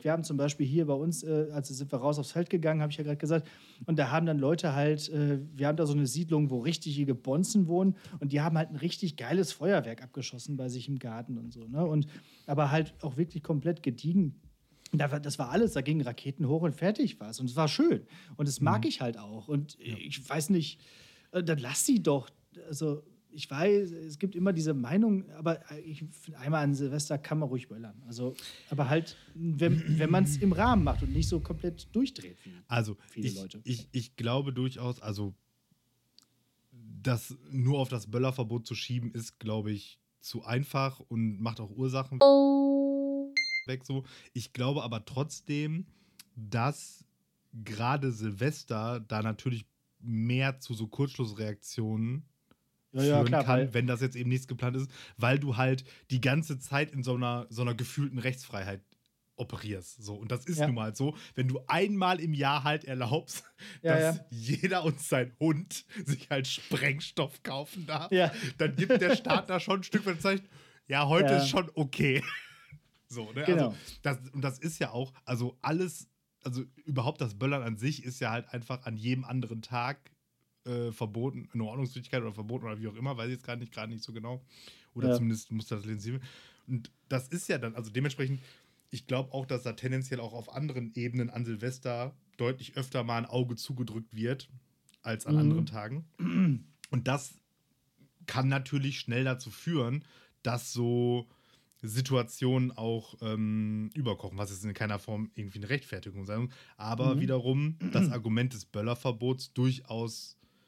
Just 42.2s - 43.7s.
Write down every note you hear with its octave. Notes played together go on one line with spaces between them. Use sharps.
C#4
C7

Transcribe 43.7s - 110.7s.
weg so. Ich glaube aber trotzdem, dass gerade Silvester da natürlich mehr zu so Kurzschlussreaktionen ja, führen ja, klar, kann, wenn das jetzt eben nichts geplant ist, weil du halt die ganze Zeit in so einer, so einer gefühlten Rechtsfreiheit operierst. So. Und das ist ja. nun mal so, wenn du einmal im Jahr halt erlaubst, ja, dass ja. jeder und sein Hund sich halt Sprengstoff kaufen darf, dann gibt der Staat da schon ein Stück weit Zeichen, ja, heute ist schon okay. so, ne? Genau. Also, das, und das ist ja auch, also alles, also überhaupt das Böllern an sich ist ja halt einfach an jedem anderen Tag äh, verboten, eine Ordnungswidrigkeit oder verboten oder wie auch immer, weiß ich jetzt gerade nicht, gerade nicht so genau. Oder zumindest muss das lesen. Und das ist ja dann, also dementsprechend ich glaube auch, dass da tendenziell auch auf anderen Ebenen an Silvester deutlich öfter mal ein Auge zugedrückt wird als an mhm. anderen Tagen. Und das kann natürlich schnell dazu führen, dass so Situationen auch ähm, überkochen, was jetzt in keiner Form irgendwie eine Rechtfertigung sein aber mhm. wiederum das Argument des Böllerverbots durchaus,